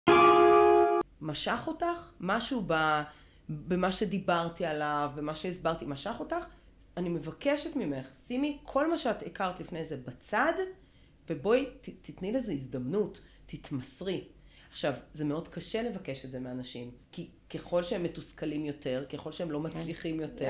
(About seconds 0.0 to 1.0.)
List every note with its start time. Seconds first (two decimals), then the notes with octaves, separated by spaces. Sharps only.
0.08 F4 G#4 G#5 D6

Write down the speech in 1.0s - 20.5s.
משך אותך, משהו ב, במה שדיברתי עליו, במה שהסברתי, משך אותך, אני מבקשת ממך, שימי כל מה שאת הכרת לפני זה בצד, ובואי ת, תתני לזה הזדמנות, תתמסרי. עכשיו, זה מאוד קשה לבקש את זה מאנשים, כי ככל שהם מתוסכלים יותר, ככל שהם לא מצליחים יותר.